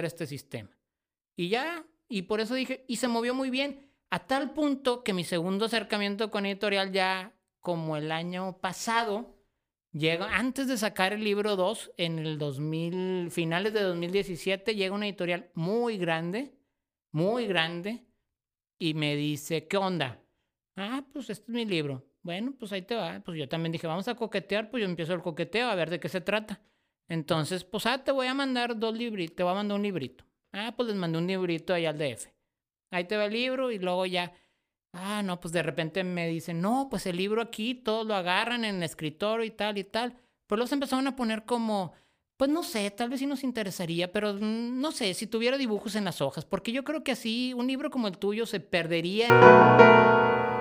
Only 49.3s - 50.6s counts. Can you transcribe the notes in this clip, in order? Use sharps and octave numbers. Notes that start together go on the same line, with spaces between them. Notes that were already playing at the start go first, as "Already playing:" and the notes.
Already playing: B2 A#4
F#3 A3 B4
B2
A3 A#4